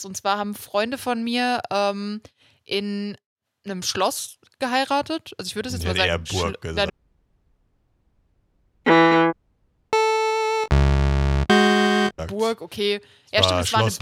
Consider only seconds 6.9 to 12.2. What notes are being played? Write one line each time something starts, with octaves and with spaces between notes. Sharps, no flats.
E3
A4
C#2
G#3 F#4 G6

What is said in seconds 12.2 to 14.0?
Eine Burg, okay. Ja, War- stimmt, es war eine Burg.